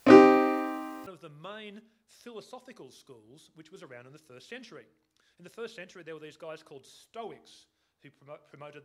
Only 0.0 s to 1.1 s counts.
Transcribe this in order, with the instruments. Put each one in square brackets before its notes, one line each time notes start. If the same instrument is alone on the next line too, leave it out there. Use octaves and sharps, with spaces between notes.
[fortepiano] C4 D#4 G4